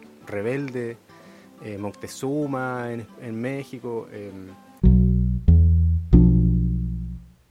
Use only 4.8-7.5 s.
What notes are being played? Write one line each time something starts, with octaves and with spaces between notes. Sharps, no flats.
B1 F#3
E2
B1 F3 D4